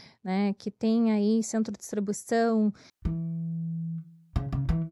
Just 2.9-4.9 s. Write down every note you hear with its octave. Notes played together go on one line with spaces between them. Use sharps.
E3
C#3
C#3
E3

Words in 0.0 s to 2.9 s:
né, que tem aí centro de distribuição.